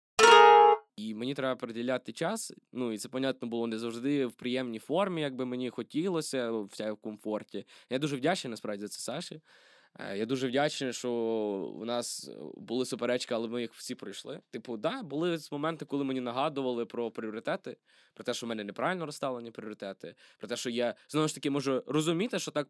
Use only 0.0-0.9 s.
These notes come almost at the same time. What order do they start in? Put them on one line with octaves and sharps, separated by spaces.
A3 A#4 F#4 G#4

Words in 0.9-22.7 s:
і мені треба приділяти час. Ну і це, понятно, було не завжди в приємній формі, якби мені хотілося, вся в комфорті. Я дуже вдячний насправді за це Саші. Е, я дуже вдячний, що у нас були суперечки, але ми їх всі пройшли. Типу, да, були моменти, коли мені нагадували про пріоритети, про те, що в мене неправильно розставлені пріоритети, про те, що я знову ж таки можу розуміти, що так